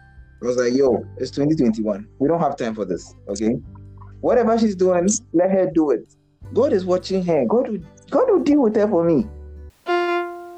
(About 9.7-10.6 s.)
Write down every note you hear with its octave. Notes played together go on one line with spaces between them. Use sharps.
F4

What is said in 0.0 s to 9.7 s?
I was like, "Yo, it's 2021. We don't have time for this. Okay, whatever she's doing, let her do it. God is watching her. God will, God will deal with her for me.